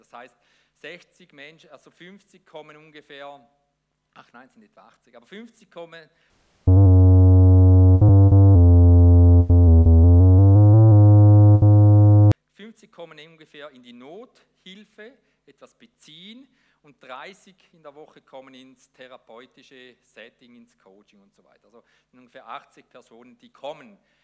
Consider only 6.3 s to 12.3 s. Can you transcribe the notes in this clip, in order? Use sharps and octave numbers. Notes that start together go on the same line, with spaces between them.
F#2
G2
F#2
G#2
G2
G2
F2
F2
E2
E2
F2
F#2
G2
G#2
A2
G#2
G#2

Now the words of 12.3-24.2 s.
50 kommen ungefähr in die Nothilfe, etwas beziehen und 30 in der Woche kommen ins therapeutische Setting, ins Coaching und so weiter. Also ungefähr 80 Personen, die kommen.